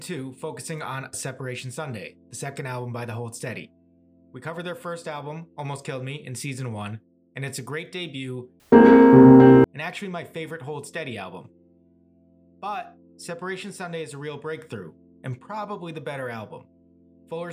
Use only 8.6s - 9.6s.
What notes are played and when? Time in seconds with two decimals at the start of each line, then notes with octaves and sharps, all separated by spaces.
8.72 G#3 A#3 C4
9.12 C3
9.40 C4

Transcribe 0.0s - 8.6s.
two, focusing on Separation Sunday, the second album by The Hold Steady. We covered their first album, Almost Killed Me, in season one, and it's a great debut